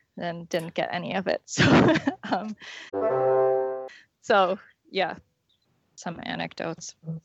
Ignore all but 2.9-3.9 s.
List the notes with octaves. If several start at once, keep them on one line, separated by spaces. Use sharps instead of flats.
G2
A3
C3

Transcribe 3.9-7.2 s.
so yeah some anecdotes.